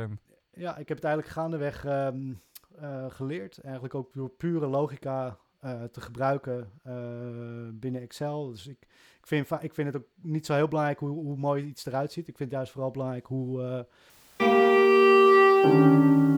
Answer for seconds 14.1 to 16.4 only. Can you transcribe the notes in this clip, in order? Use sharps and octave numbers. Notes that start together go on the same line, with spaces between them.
A#3 G4 F5
D3 D#3 C#4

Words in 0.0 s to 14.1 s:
En... Ja, ik heb het eigenlijk gaandeweg um, geleerd. Eigenlijk ook door pure logica te gebruiken binnen Excel. Dus ik, ik, vind, ik vind het ook niet zo heel belangrijk hoe, hoe mooi iets eruit ziet. Ik vind het juist vooral belangrijk hoe,